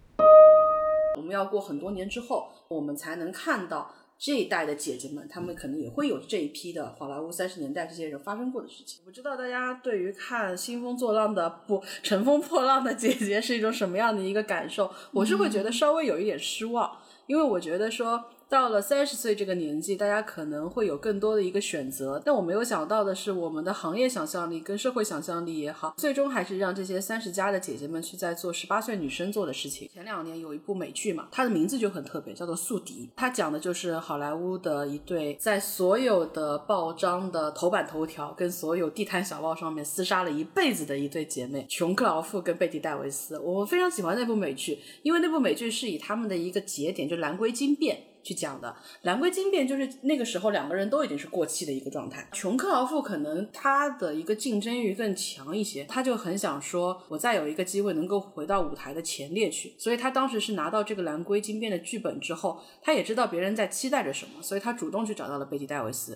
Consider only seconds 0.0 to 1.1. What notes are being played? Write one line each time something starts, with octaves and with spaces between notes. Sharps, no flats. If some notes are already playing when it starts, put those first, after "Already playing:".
D#5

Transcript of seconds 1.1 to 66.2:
我们要过很多年之后，我们才能看到这一代的姐姐们，她们可能也会有这一批的好莱坞三十年代这些人发生过的事情。我不知道大家对于看兴风作浪的不乘风破浪的姐姐是一种什么样的一个感受？我是会觉得稍微有一点失望，因为我觉得说。到了三十岁这个年纪，大家可能会有更多的一个选择，但我没有想到的是，我们的行业想象力跟社会想象力也好，最终还是让这些三十加的姐姐们去在做十八岁女生做的事情。前两年有一部美剧嘛，它的名字就很特别，叫做《宿敌》，它讲的就是好莱坞的一对在所有的报章的头版头条跟所有地摊小报上面厮杀了一辈子的一对姐妹，琼克劳馥跟贝蒂戴维斯。我非常喜欢那部美剧，因为那部美剧是以他们的一个节点，就蓝龟精变。去讲的蓝龟精变，就是那个时候两个人都已经是过气的一个状态。琼克劳富可能他的一个竞争欲更强一些，他就很想说，我再有一个机会能够回到舞台的前列去。所以他当时是拿到这个蓝龟精变的剧本之后，他也知道别人在期待着什么，所以他主动去找到了贝蒂戴维斯。